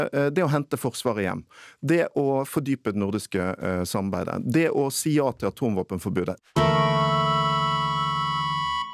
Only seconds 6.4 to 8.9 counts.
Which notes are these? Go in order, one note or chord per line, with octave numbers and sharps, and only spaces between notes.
D#2 D3 E3 A3 A#4 B5 C#6 E6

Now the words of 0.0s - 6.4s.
det å hente Forsvaret hjem. Det å fordype det nordiske samarbeidet. Det å si ja til atomvåpenforbudet.